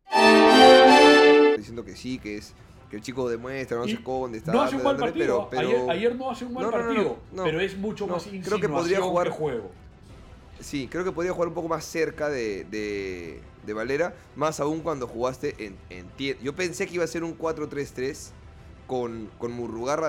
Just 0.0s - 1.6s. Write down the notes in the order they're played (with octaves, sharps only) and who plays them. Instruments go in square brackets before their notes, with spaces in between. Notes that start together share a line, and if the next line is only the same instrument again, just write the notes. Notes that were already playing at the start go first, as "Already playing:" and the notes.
[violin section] A3 D#4 G4 A5
C4 F#4 A4 G5
D4 A4 A5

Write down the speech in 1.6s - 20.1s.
diciendo que sí, que es que el chico demuestra, no Y se esconde, está no hace un mal partido. pero, pero- Ayer, ayer no hace un mal No, partido, no, pero es mucho más creo que podría jugar- que juego. Sí, creo que podría jugar un poco más cerca de, de, de Valera, más aún cuando jugaste en, en tie- Yo pensé que iba a ser un 4-3-3 con, con Murrugarra